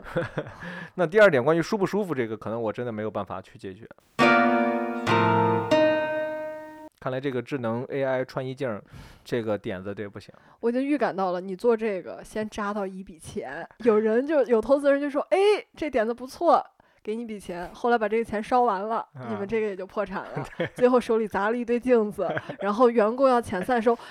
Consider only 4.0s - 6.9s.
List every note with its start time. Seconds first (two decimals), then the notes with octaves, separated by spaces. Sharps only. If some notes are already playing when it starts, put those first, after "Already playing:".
4.19 A#3 B3 F4 D5
5.07 A2 F3 A#4
5.71 D#4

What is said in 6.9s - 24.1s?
看来这个智能 AI 穿衣镜儿 这个点子这不行。我已经预感到了，你做这个先扎到一笔钱，有人就有投资人就说，哎，这点子不错。给你笔钱，后来把这个钱烧完了，你啊们这个也就破产了。最后手里砸了一堆镜子，然后员工要遣散收，